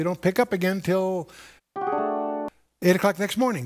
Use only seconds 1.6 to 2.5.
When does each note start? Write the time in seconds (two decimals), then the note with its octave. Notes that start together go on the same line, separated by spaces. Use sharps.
1.76 G4
1.81 F#4
1.87 G#4
1.92 D4
1.98 A3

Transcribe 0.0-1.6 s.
They don't pick up again till